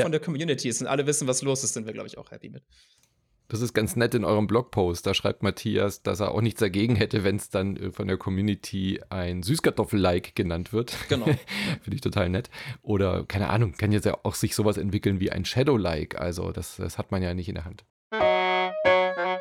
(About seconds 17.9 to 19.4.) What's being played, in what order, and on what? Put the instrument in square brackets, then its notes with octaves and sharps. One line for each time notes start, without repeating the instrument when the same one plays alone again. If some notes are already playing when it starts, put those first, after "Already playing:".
[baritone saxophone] A3
[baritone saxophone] F#3 [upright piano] D#5
[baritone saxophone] F#3 [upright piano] C#5
[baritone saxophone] F3
F#3